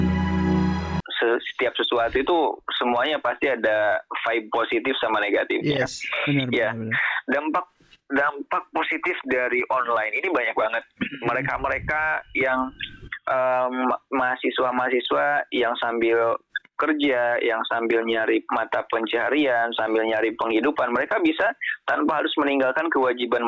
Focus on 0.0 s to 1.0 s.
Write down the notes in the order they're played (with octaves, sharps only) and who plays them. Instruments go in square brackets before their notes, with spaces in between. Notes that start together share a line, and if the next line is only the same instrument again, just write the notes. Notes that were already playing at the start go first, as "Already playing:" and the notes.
Already playing: [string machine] E2 D#3 F#3 G#5 B5